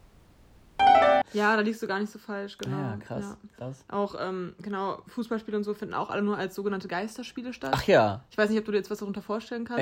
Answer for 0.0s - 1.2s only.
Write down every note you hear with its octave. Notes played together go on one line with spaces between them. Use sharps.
G5
F#5
E5
D5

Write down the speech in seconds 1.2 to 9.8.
Ja, da liegst du gar nicht so falsch, genau. Ja, krass. Ja. krass. Auch, ähm, genau, Fußballspiele und so finden auch alle nur als sogenannte Geisterspiele statt. Ach ja. Ich weiß nicht, ob du dir jetzt was darunter vorstellen kannst.